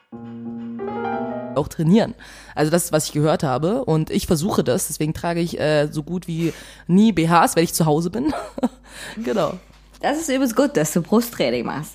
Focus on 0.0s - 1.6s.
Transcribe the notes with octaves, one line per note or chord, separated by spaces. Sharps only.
A#2
A#2
A#2 G4
G#4
A#4
G5
B2 E5
D#5